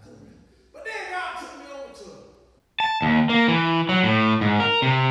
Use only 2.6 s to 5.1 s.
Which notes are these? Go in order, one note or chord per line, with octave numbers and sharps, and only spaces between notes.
A5
D#2
A#3
E3
F#3
A2
G#2
A#4
C3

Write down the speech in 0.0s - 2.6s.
could But then God took me over to